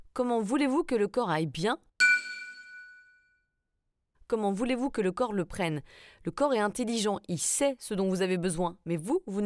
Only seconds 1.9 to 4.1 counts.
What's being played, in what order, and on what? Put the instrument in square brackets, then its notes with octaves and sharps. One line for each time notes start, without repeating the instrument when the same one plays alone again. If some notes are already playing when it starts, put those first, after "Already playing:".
[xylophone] F#6 D7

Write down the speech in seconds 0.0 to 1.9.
Comment voulez-vous que le corps aille bien?